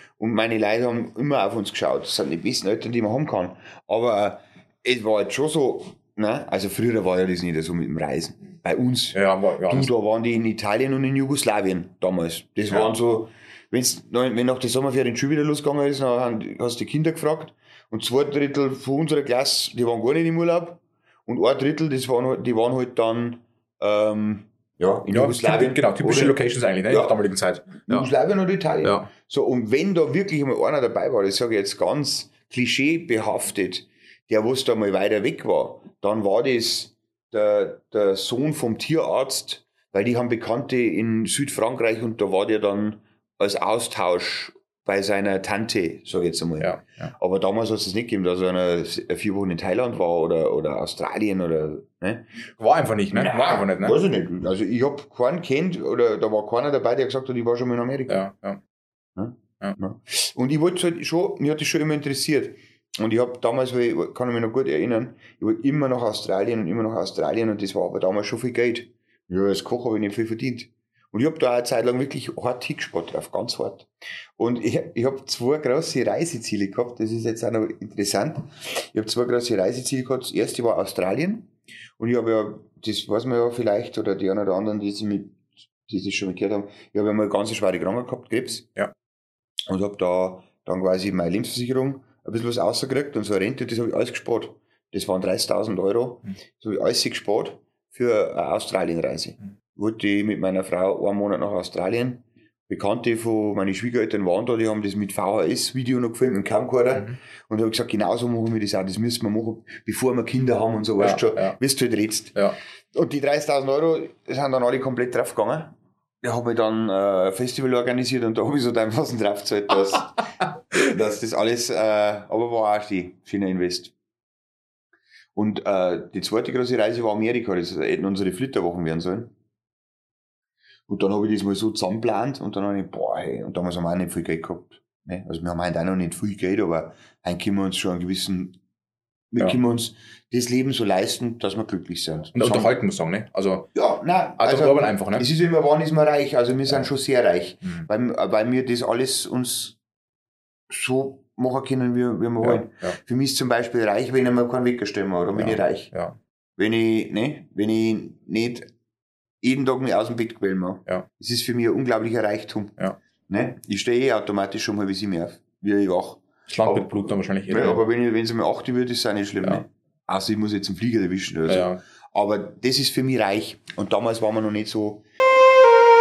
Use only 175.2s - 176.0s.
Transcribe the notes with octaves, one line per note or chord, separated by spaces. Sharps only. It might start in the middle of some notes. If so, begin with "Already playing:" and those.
Already playing: C5
A#4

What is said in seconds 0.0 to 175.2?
Und meine Leute haben immer auf uns geschaut. Das sind die besten Eltern, die man haben kann. Aber äh, es war halt schon so, ne? Also früher war ja das nicht so mit dem Reisen. Bei uns. Ja, war, ja, Du, da waren die in Italien und in Jugoslawien damals. Das Ja. waren so, wenn's, wenn nach der Sommerferien schon wieder losgegangen ist, dann hast du die Kinder gefragt. Und zwei Drittel von unserer Klasse, die waren gar nicht im Urlaub. Und ein Drittel, das waren, halt- die waren halt dann, ähm, ja, in ja, Jugoslawien. genau, typische oder- Locations eigentlich, ne? In Ja. der damaligen Zeit. Ja. Jugoslawien oder Italien. Ja. So, und wenn da wirklich mal einer dabei war, das sage ich jetzt ganz klischeebehaftet, der was da mal weiter weg war, dann war das der, der Sohn vom Tierarzt, weil die haben Bekannte in Südfrankreich und da war der dann als Austausch bei seiner Tante, ich jetzt einmal. Ja, ja. Aber damals hat es nicht gegeben, dass einer vier Wochen in Thailand war oder, oder Australien oder, ne? War einfach nicht, ne? War einfach nicht, ne? Weiß ich nicht. Also ich hab keinen kennt oder da war keiner dabei, der gesagt hat, ich war schon mal in Amerika. Ja, ja. Ja. Und ich wollte halt schon, mir hat das schon immer interessiert. Und ich habe damals, ich kann mich noch gut erinnern, ich wollte immer nach Australien und immer nach Australien und das war aber damals schon viel Geld. Ja, als Koch habe ich nicht viel verdient. Und ich habe da eine Zeit lang wirklich hart hingespart drauf, ganz hart. Und ich, ich habe zwei große Reiseziele gehabt, das ist jetzt auch noch interessant. Ich habe zwei große Reiseziele gehabt. Das erste war Australien. Und ich habe ja, das weiß man ja vielleicht, oder die einen oder anderen, die sich mit, die das schon mal gehört haben, ich habe ja mal eine ganz schwere Krankheit gehabt, Krebs. Ja. Und habe da dann quasi meine Lebensversicherung ein bisschen was rausgekriegt und so eine Rente, das habe ich alles gespart. Das waren 30.000 Euro. Mhm. Das habe ich alles gespart für eine Australienreise. Mhm. Wollte ich mit meiner Frau einen Monat nach Australien. Bekannte von meinen Schwiegereltern waren da, die haben das mit VHS-Video noch gefilmt, mit Camcorder. Mhm. Und ich habe gesagt, genauso machen wir das auch. Das müssen wir machen, bevor wir Kinder haben und so, weißt du Ja, schon, ja. wie du halt redst. Ja. Und die 30.000 Euro sind dann alle komplett draufgegangen. Da habe ich dann äh, ein Festival organisiert und da habe ich so dermaßen draufgezahlt, dass, dass das alles, äh, aber war auch schön, schöner Invest. Und äh, die zweite große Reise war Amerika, das hätten unsere Flitterwochen werden sollen. Und dann habe ich das mal so zusammenplant und dann habe ich, boah, hey, und damals haben wir auch nicht viel Geld gehabt. Ne? Also wir haben heute auch noch nicht viel Geld, aber heute können wir uns schon einen gewissen, wir Ja. können uns das Leben so leisten, dass wir glücklich sind. Und unterhalten muss sagen, ne? Also, ja, nein. also, also einfach, ne? Es ist immer, wann ist man reich? Also wir sind Ja. schon sehr reich, Mhm. weil, weil wir das alles uns so machen können, wie, wie wir wollen. Ja, ja, Für mich ist zum Beispiel reich, wenn ich mir keinen Wecker stellen oder bin ich reich. Wenn ich, ne, wenn ich nicht jeden Tag mich aus dem Bett quälen muss. Ja. Das ist für mich ein unglaublicher Reichtum. Ne? Ich stehe eh automatisch um halb sieben auf, wie ich wach. Aber- mit Blut dann wahrscheinlich eh. Ja, aber wenn ich, wenn es mir achten würde, ist es auch nicht schlimm. Ne? Also ich muss jetzt einen Flieger erwischen oder so. Aber das ist für mich reich. Und damals waren wir noch nicht so